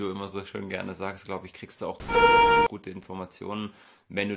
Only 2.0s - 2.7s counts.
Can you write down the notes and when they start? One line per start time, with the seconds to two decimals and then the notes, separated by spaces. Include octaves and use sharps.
2.10 A#4